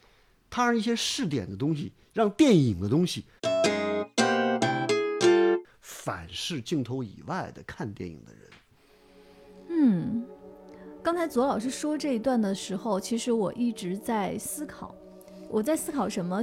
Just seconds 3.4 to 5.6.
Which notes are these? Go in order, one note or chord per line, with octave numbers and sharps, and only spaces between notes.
F#2 E5
F#2 G#3 D#4 G#4
B2 A#3 G4 C5 F#5
D2 C3 E4 G5
G#4
G3 F4 A4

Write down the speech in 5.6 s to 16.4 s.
反噬镜头以外的看电影的人。嗯，刚才左老师说这一段的时候，其实我一直在思考，我在思考什么？